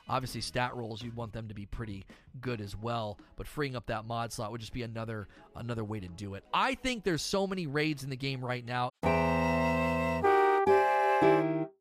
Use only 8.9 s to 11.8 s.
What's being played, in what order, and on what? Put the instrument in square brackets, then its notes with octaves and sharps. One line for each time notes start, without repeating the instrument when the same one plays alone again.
[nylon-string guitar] E2 G5 [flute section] C5 E5 A#5
[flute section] D#4 F#4 A#4 [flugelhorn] G4
[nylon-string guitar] G4 [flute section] C5 D5 E5 [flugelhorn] G#5
[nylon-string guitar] D#3 E4 G4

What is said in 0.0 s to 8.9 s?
Obviously, stat rolls you'd want them to be pretty good as well, but freeing up that mod slot would just be another another way to do it. I think there's so many raids in the game right now.